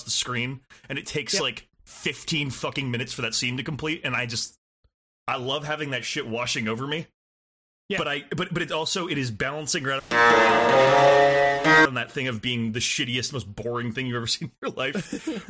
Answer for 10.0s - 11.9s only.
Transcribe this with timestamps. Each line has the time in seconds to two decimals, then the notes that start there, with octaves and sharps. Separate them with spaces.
10.11 A#2
10.30 A2
10.49 A#2
10.69 C3
10.87 C#3
11.64 D#3